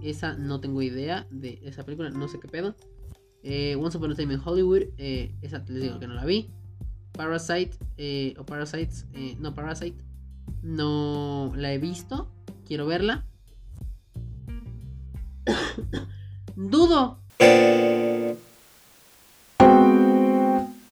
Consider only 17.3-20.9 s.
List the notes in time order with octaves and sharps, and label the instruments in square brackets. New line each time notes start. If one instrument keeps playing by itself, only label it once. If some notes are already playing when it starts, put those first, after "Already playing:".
[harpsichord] A#2 D3 B3 C5 G5 A5
[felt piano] G#3 B3 C4 F#4 C5 G5